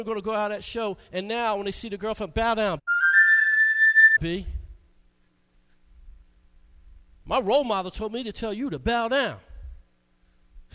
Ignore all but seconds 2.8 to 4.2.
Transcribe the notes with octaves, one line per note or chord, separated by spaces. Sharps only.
F6
G6
A6
A6
A6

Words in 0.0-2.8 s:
going to go out at that show and now when they see the girlfriend, bow down,